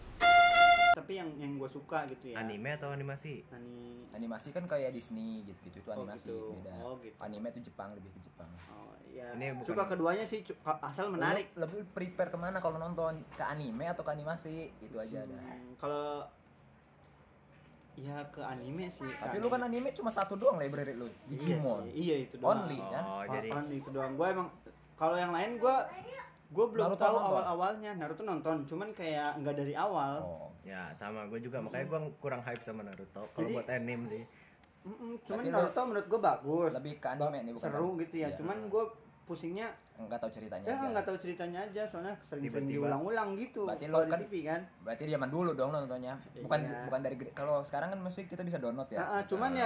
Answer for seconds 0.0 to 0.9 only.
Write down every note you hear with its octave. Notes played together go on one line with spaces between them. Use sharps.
F5
F5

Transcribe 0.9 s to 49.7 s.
tapi yang yang gue suka gitu ya. Anime atau animasi? Ani Animasi kan kayak Disney gitu gitu itu Oh, animasi gitu. beda. Oh, gitu. Anime itu Jepang lebih ke Jepang. Oh iya. Ini bukan- Suka keduanya sih asal menarik. Lu lebih prepare ke mana kalau nonton ke anime atau ke animasi itu aja. Hmm, kalau ya ke anime sih. Tapi lu kan anime cuma satu doang library lu. Iya Digimon. sih, Iya itu doang. Only kan? Oh, Oh, jadi only itu doang. Gue emang kalau yang lain gue gue belum Naruto tahu nonton? awal-awalnya Naruto nonton, cuman kayak nggak dari awal. Oh. ya sama gue juga, makanya gue kurang hype sama Naruto. Kalau buat anime sih. Cuman Berarti Naruto menurut gue bagus. Lebih ke anime nih bukan seru kan? gitu ya. Iya. Cuman gue pusingnya Enggak tahu ceritanya. ya aja. nggak tahu ceritanya aja soalnya sering-sering diulang-ulang gitu Berarti lo di kan- TV kan. Berarti zaman dulu dong nontonnya. Bukan Iya. bukan dari. Kalau sekarang kan masih kita bisa download ya. Ah, ah, cuman ya